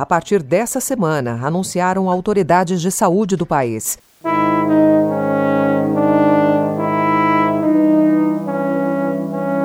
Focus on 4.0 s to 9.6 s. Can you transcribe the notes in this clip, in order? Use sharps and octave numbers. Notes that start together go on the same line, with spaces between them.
G#2 D#3 E4
D#4
C#4
D4
E4
G2 E3 D#4
C#4
C#4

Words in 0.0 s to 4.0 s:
partir dessa semana, anunciaram autoridades de saúde do país.